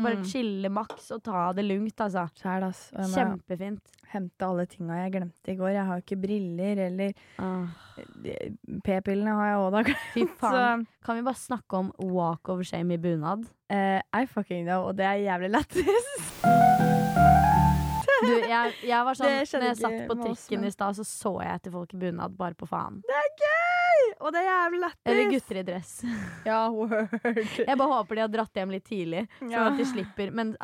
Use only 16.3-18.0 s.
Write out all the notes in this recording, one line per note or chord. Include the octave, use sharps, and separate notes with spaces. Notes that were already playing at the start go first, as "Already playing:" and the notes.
C3 E3 G#3 B3 F5
F#5
C3 E3 G#3 B3 G5
D2 D3 F#3 F5
F#5
G5
G#5
D2 D3 F#3 A5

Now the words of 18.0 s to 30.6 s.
Du, jeg, jeg var sånn, når jeg satt på trikken i stad, så så jeg etter folk i bunad, bare på faen. det er gøy! Og det er jævlig lættis. Eller gutter i dress. Ja, word. Jeg bare håper de har dratt hjem litt tidlig, sånn Ja. at de slipper. Men